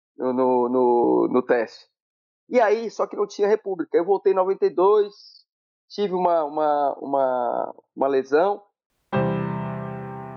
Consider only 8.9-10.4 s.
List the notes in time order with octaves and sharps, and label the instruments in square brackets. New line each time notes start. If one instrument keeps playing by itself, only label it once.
[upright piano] E2 C3 G3 G4 C5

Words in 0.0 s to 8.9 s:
no, no, no, no, teste. E aí, só que não tinha República, eu voltei em 92, tive uma, uma, uma, uma lesão,